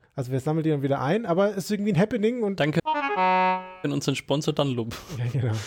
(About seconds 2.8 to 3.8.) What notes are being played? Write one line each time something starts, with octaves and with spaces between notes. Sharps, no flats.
D#4
D4
C#4
G#4
F#3